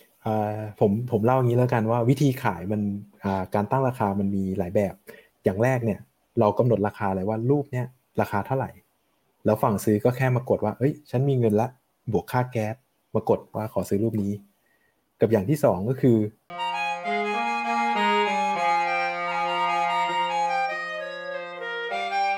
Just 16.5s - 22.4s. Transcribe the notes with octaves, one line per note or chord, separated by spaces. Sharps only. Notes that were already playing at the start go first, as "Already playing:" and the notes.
Already playing: F3
A#5
G#5
G#3 F5
G#5
A#3
G#5
A#3 G#5
G#3 A#5
G3 G#5
F3 G#5
G5
A#5
G#5
A#5
G#5
A#5
F3 A#5
G#5
G5
F3 D#5
C#5
C#5
C5
C5
A#4
G3 F5
G5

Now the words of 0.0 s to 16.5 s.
ผมผมเล่าอย่างนี้แล้วกันว่าวิธีขายมันการตั้งราคามันมีหลายแบบอย่างแรกเนี่ยเรากำหนดราคาเลยว่ารูปเนี่ยราคาเท่าไหร่แล้วฝั่งซื้อก็แค่มากดว่าเอ้ย ฉันมีเงินละบวกค่าแก๊สมากดว่าขอซื้อรูปนี้กับอย่างที่สองก็คือ